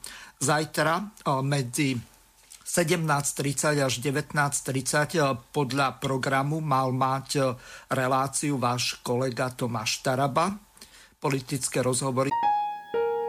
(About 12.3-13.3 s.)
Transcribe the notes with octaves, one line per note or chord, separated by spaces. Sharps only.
A#5
G#5
A#4